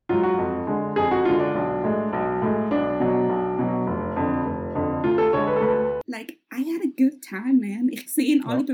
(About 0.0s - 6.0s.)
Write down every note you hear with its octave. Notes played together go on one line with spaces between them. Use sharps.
G#2 F#3 F4
F#4
F2
D3 G#3
F2 G#4
F#4
D3 G#3 F4
D4
B1
A2 G#3
B1
A2 G#3
B1 D4
B2 F#3
B1
B2 F#3
F1
F2 D3
F1
F2 D3
D2 F4
A4
D3 G#3 C#5
B4
A4
D2 B4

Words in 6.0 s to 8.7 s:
like, I had a good time, man. Ich sehe alle Ja.